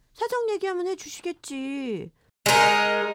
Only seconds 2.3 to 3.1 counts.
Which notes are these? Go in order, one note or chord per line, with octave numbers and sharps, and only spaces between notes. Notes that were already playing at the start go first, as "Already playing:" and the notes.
G#3 D#4 A#4